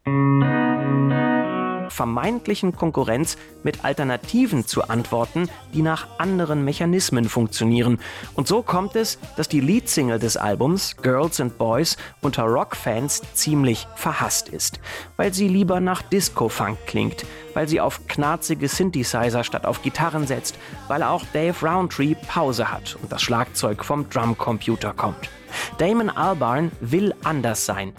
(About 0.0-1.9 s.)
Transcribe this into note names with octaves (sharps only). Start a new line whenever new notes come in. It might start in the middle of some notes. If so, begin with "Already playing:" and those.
C#3
B3 D#4
C#3
B3 D#4
F#3